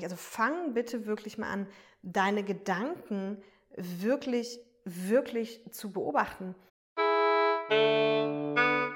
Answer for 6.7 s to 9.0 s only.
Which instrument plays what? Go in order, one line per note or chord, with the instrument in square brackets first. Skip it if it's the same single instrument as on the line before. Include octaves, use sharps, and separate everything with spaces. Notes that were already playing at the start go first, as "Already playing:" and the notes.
[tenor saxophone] E4 [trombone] G#4
[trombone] D3 [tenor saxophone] A3
[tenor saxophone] B3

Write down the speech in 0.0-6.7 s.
Also fang bitte wirklich mal an, deine Gedanken wirklich, wirklich zu beobachten.